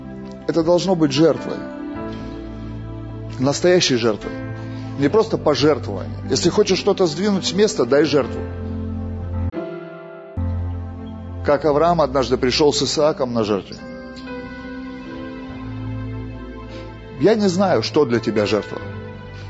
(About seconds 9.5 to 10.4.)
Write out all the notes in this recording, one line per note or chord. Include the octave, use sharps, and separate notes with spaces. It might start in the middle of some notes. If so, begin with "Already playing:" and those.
E3 F3 G3 E4 F4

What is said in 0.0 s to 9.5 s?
это должно быть жертвой. Настоящей жертвой. Не просто пожертвование. Если хочешь что-то сдвинуть с места, дай жертву.